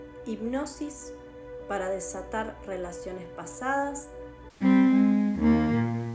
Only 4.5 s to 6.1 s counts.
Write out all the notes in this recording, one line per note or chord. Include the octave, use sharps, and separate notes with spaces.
G3 C4
G#3
D#2 A#3
A#2